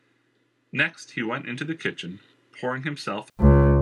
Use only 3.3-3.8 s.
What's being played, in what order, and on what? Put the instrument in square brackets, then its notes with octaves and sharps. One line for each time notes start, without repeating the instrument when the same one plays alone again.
[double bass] C#2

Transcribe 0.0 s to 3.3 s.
Next, he went into the kitchen, pouring himself